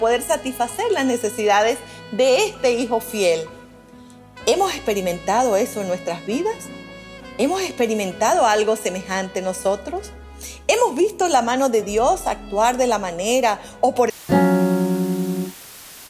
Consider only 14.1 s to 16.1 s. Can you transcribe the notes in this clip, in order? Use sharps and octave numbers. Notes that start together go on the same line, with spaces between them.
F3 F#3 C#4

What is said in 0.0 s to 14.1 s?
poder satisfacer las necesidades de este Hijo fiel. ¿Hemos experimentado eso en nuestras vidas? ¿Hemos experimentado algo semejante nosotros? ¿Hemos visto la mano de Dios actuar de la manera o por